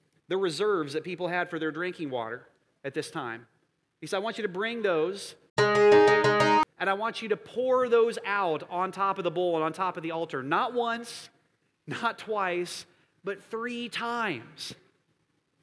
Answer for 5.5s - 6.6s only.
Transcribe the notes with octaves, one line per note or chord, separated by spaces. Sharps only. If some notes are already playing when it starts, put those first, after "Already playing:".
G#3
G#4
D#4
G#3
G#3
D#4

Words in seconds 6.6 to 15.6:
and I want you to pour those out on top of the bowl and on top of the altar. Not once, not twice, but three times.